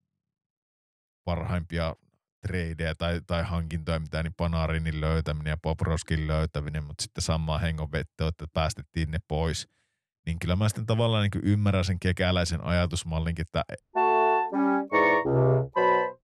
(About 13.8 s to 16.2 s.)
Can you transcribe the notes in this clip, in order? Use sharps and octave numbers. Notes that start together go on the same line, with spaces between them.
A3 F#4 A5
G3 C#4
E2 G#2 E3 D5 A#5 C#6
C#2 C3
B2 F#3 C5 A5 B5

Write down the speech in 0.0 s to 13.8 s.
parhaimpia tradeja tai, tai hankintoja, mitä niin Panarinin löytäminen ja Poproskin löytäminen, mutta sitten samaa hengonvettä, että päästettiin ne pois– niin kyllä mä sitten tavallaan niin ymmärrän sen kekäläisen ajatusmallinkin, että